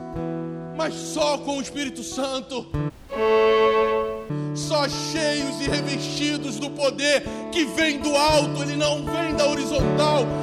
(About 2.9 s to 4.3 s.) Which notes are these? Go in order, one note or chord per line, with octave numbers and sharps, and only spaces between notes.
A3 C#5